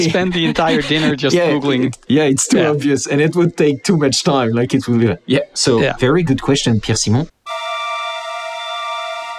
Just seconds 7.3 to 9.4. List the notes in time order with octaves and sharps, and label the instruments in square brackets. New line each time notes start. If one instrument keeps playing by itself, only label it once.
[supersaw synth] E5 F5 A#5 [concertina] D6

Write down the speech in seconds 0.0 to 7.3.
and spend the entire dinner just yeah, Googling. Yeah, it's too Yeah. obvious, and it would take too much time. Like it would be. Yeah. So Yeah. very good question, Pierre Simon.